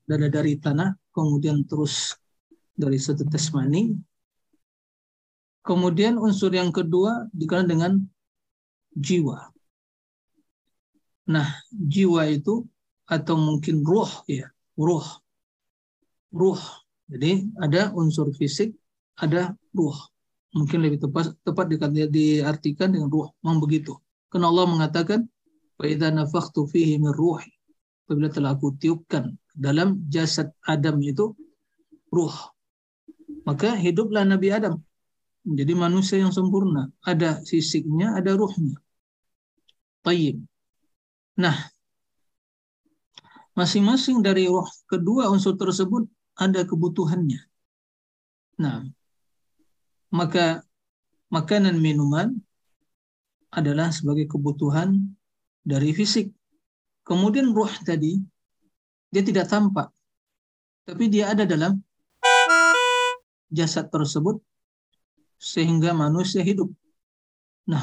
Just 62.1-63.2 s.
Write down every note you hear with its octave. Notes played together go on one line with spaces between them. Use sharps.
B4 F#5 G5
E4 F6
B4